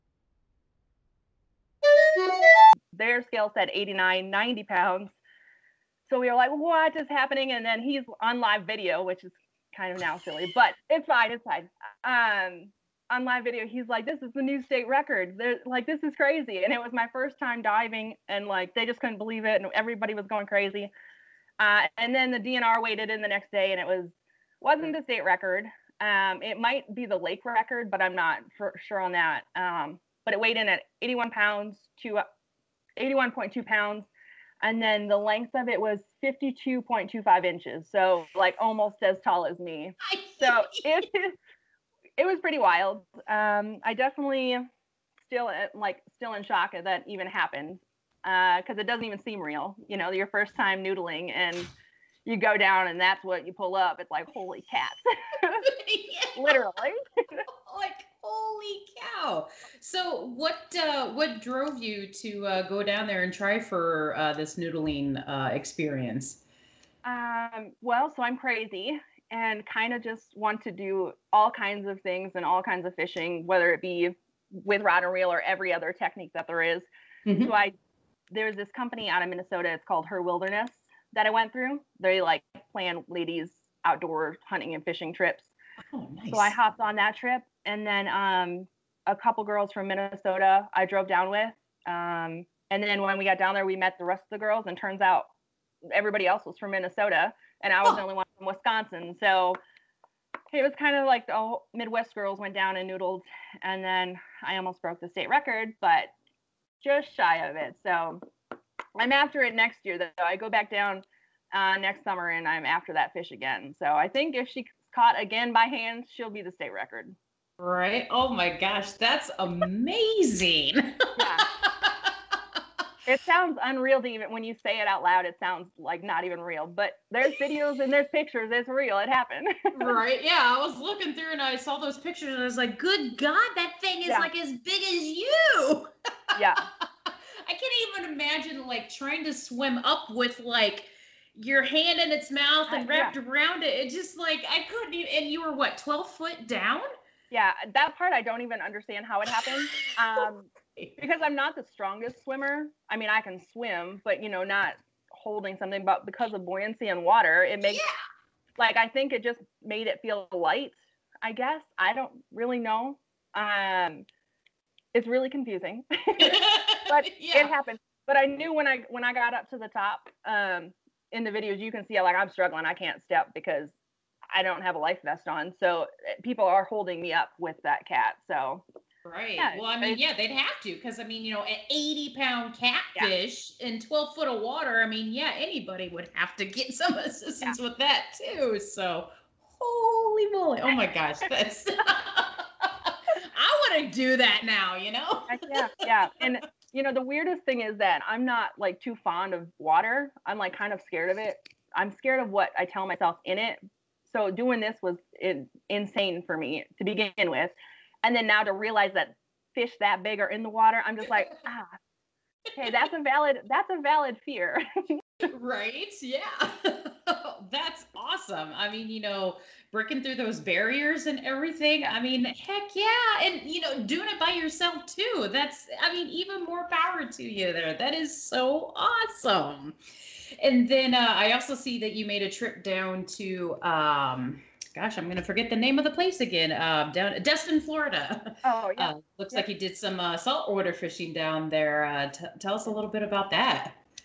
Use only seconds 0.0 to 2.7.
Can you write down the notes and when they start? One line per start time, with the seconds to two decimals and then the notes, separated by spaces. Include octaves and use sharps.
1.83 D5
1.96 D#5
2.16 F#4
2.28 F#5
2.41 E5
2.55 A5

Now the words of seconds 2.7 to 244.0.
their scale said 89, 90 pounds. So we were like, what is happening? And then he's on live video, which is kind of now silly, but it's fine. It's fine. Um, on live video, he's like, "This is the new state record. They're, like, this is crazy." And it was my first time diving, and like they just couldn't believe it, and everybody was going crazy. Uh, and then the DNR waited in the next day, and it was wasn't the state record. Um, it might be the lake record, but I'm not for sure on that. Um, but it weighed in at 81 pounds to 81.2 pounds and then the length of it was 52.25 inches so like almost as tall as me so it it was pretty wild. Um i definitely still uh, like still in shock that that even happened because uh, it doesn't even seem real you know your first time noodling and you go down and that's what you pull up. It's like holy cats literally. Like holy cow. So what uh, what drove you to uh, go down there and try for uh, this noodling uh, experience? Um, well so i'm crazy and kind of just want to do all kinds of things and all kinds of fishing whether it be with rod and reel or every other technique that there is. Mm-hmm. so i there's this company out of minnesota it's called her wilderness that i went through they like plan ladies outdoor hunting and fishing trips oh, nice. so i hopped on that trip and then um, a couple girls from Minnesota I drove down with. Um, and then when we got down there, we met the rest of the girls, and turns out everybody else was from Minnesota, and I was oh. the only one from Wisconsin. So it was kind of like the Midwest girls went down and noodled, and then I almost broke the state record, but just shy of it. So I'm after it next year, though. I go back down uh, next summer, and I'm after that fish again. So I think if she's caught again by hand, she'll be the state record. Right? Oh my gosh, that's amazing. yeah. It sounds unreal to even when you say it out loud, it sounds like not even real. But there's videos and there's pictures. It's real. It happened. right. Yeah. I was looking through and I saw those pictures and I was like, good God, that thing is yeah. like as big as you. yeah. I can't even imagine like trying to swim up with like your hand in its mouth and wrapped yeah. around it. It just like I couldn't even and you were what, 12 foot down? yeah, that part I don't even understand how it happened. Um, because I'm not the strongest swimmer. I mean, I can swim, but you know, not holding something. But because of buoyancy and water, it makes yeah. like I think it just made it feel light. I guess I don't really know. Um, it's really confusing, but yeah. it happened. But I knew when I when I got up to the top, um, in the videos you can see like I'm struggling. I can't step because I don't have a life vest on. So eh, people are holding me up with that cat. So Right. Yeah, well, I mean, yeah, they'd have to because I mean, you know, an 80 pound catfish in 12 foot of water. I mean, yeah, anybody would have to get some assistance with that too. So, holy moly! Oh my gosh, that's. I want to do that now. You know. Yeah, yeah. And you know, the weirdest thing is that I'm not like too fond of water. I'm like kind of scared of it. I'm scared of what I tell myself in it. So doing this was in, insane for me to begin with. And then now to realize that fish that big are in the water, I'm just like, ah, okay, that's a valid that's a valid fear. right? Yeah. That's awesome. I mean, you know, breaking through those barriers and everything. I mean, heck yeah. And, you know, doing it by yourself too. That's, I mean, even more power to you there. That is so awesome. And then uh, I also see that you made a trip down to, um, gosh, I'm going to forget the name of the place again. Um, down Destin, Florida. oh yeah. Uh, looks like you did some uh, saltwater fishing down there. Uh, t- tell us a little bit about that.